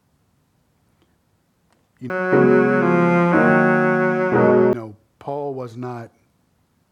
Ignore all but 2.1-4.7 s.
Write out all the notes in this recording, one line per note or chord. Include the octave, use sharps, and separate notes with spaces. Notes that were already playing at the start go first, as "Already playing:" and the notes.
Already playing: F#3
C#3 G#3 B3 F#4
F3
D#3 F#3 A#3 D#4
B2 G#3 D#4 F#4 A#4